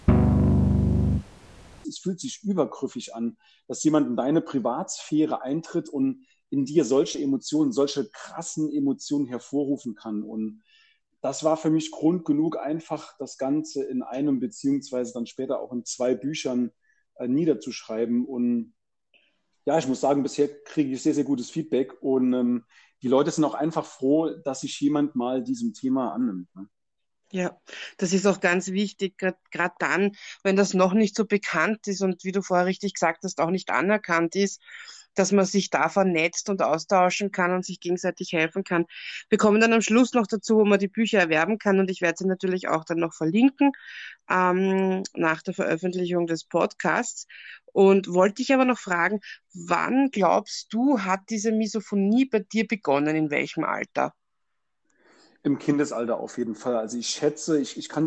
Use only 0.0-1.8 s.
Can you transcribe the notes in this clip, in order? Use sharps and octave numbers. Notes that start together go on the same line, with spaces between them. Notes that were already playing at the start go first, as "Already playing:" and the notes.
D2 G2 B2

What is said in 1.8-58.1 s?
es fühlt sich übergriffig an, dass jemand in deine Privatsphäre eintritt und in dir solche Emotionen, solche krassen Emotionen hervorrufen kann. Und das war für mich Grund genug, einfach das Ganze in einem beziehungsweise dann später auch in zwei Büchern äh, niederzuschreiben. Und ja, ich muss sagen, bisher kriege ich sehr, sehr gutes Feedback und ähm, die Leute sind auch einfach froh, dass sich jemand mal diesem Thema annimmt. Ne? Ja, das ist auch ganz wichtig, gerade dann, wenn das noch nicht so bekannt ist und wie du vorher richtig gesagt hast, auch nicht anerkannt ist dass man sich da vernetzt und austauschen kann und sich gegenseitig helfen kann. Wir kommen dann am Schluss noch dazu, wo man die Bücher erwerben kann und ich werde sie natürlich auch dann noch verlinken ähm, nach der Veröffentlichung des Podcasts. Und wollte ich aber noch fragen, wann glaubst du, hat diese Misophonie bei dir begonnen, in welchem Alter? Im Kindesalter auf jeden Fall. Also ich schätze, ich, ich kann